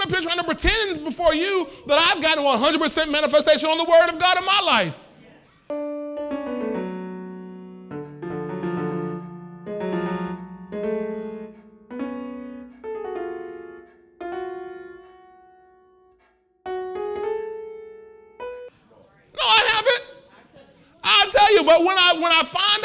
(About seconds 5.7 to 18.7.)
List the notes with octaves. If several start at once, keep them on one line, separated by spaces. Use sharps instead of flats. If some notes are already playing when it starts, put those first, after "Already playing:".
Already playing: D4
D4
C#4
B3
A3
F#3
D3
F3
D3
F#3
F3
D3
F3
G#3
F#3
F3
F#3
G#3
A3
B3
C#4
A4
G#4
F#4
F4
F4
F#4
F#4
G#4
G#4
A4
B4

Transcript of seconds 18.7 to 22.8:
No, I haven't. I'll tell you, but when I when I find